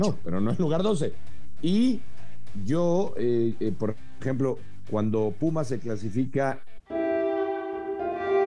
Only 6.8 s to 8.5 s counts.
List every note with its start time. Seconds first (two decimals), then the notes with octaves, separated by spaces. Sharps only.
6.90 E4 G4
7.73 G4
7.99 F4
8.14 G4
8.27 F4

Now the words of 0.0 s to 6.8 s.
pero no en lugar 12. Y yo, eh, eh, por ejemplo, cuando Pumas se clasifica